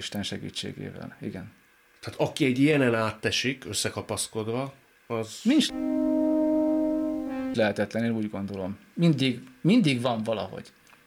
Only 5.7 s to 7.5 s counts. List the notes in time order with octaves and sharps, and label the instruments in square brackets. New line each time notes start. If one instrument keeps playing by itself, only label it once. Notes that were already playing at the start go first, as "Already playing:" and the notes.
Already playing: [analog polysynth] C4 [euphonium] D#4
[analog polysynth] C#4
C4